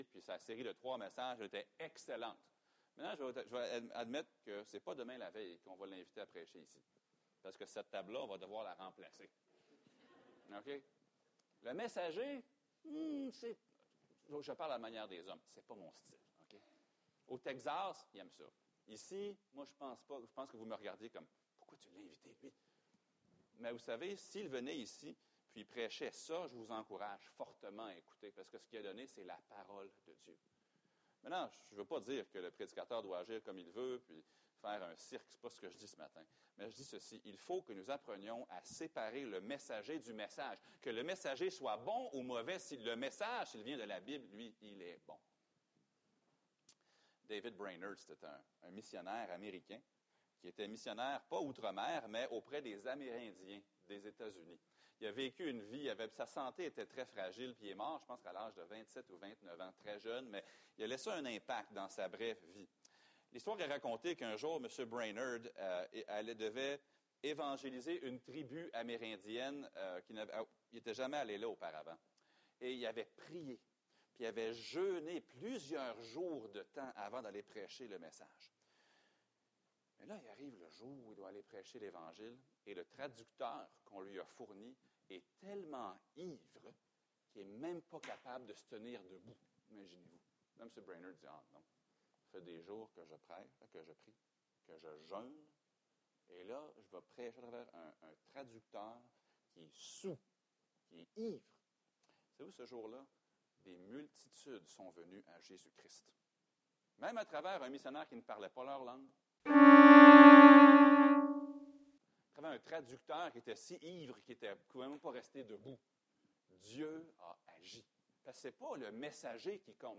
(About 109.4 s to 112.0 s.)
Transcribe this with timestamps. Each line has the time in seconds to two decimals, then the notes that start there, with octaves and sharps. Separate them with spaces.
109.51 C#4 D4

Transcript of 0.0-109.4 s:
Puis sa série de trois messages était excellente. Maintenant, je vais, admettre que ce n'est pas demain la veille qu'on va l'inviter à prêcher ici. Parce que cette table-là, on va devoir la remplacer. OK? Le messager, hmm, c'est. Je parle à la manière des hommes. Ce n'est pas mon style. OK? Au Texas, il aime ça. Ici, moi, je pense pas. Je pense que vous me regardez comme Pourquoi tu l'as invité, lui? Mais vous savez, s'il venait ici, puis il prêchait ça, je vous encourage fortement à écouter, parce que ce qu'il a donné, c'est la parole de Dieu. Maintenant, je ne veux pas dire que le prédicateur doit agir comme il veut, puis faire un cirque, ce n'est pas ce que je dis ce matin. Mais je dis ceci, il faut que nous apprenions à séparer le messager du message. Que le messager soit bon ou mauvais, si le message, s'il vient de la Bible, lui, il est bon. David Brainerd, c'était un, missionnaire américain qui était missionnaire, pas outre-mer, mais auprès des Amérindiens des États-Unis. Il a vécu une vie, sa santé était très fragile, puis il est mort, je pense qu'à l'âge de 27 ou 29 ans, très jeune, mais il a laissé un impact dans sa brève vie. L'histoire est racontée qu'un jour, M. Brainerd euh, devait évangéliser une tribu amérindienne euh, qui n'était jamais allé là auparavant. Et il avait prié, puis il avait jeûné plusieurs jours de temps avant d'aller prêcher le message. Mais là, il arrive le jour où il doit aller prêcher l'Évangile, et le traducteur qu'on lui a fourni est tellement ivre qu'il n'est même pas capable de se tenir debout. Imaginez-vous. M. Brainerd dit Ah non, ça fait des jours que je prie, que je prie, que je jeûne, et là, je vais prêcher à travers un, traducteur qui est sous, qui est ivre. Savez-vous, ce jour-là, des multitudes sont venues à Jésus-Christ. Même à travers un missionnaire qui ne parlait pas leur langue,